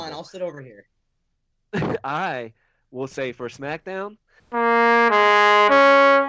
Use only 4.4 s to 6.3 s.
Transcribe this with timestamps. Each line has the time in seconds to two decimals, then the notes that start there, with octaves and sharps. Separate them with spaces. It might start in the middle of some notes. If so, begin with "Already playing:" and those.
4.54 A#3
5.10 G#3
5.70 C#4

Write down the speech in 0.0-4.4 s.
fine. I'll sit over here. I will say for SmackDown,